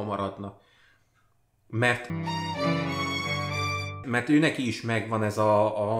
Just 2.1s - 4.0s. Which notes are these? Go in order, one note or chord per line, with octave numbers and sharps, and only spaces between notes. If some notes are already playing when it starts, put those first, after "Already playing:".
Already playing: G2 E3
A#5
F#2 C#3 E3 D5
C#6
G2 D3
D6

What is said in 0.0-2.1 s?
maradna. Mert,